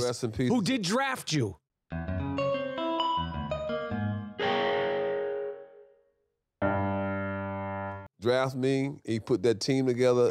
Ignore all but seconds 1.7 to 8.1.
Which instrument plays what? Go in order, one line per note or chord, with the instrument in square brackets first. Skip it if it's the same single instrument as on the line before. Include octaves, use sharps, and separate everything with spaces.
[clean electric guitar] E2
F#2
C#3
C#5
C4
E4
B5
E2
D2
D#5
A#3
G#2
[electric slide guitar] G#4 A#4 C#5 G5
[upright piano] G2